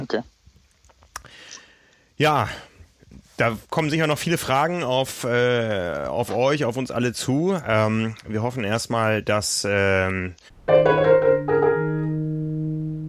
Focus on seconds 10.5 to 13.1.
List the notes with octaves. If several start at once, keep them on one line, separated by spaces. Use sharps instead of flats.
D#3 C5 D5
B4 C#5
C#5
A#4 C5
D3 A#4 C5
G#4 A#4
G#4 A#4
D#3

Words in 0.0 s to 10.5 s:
Okay. Ja, da kommen sicher noch viele Fragen auf, äh, auf euch, auf uns alle zu. Ähm, wir hoffen erstmal, dass ähm,